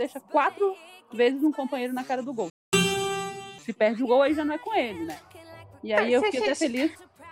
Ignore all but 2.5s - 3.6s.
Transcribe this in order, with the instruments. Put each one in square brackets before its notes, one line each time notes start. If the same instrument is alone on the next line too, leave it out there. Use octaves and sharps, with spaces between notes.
[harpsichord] G4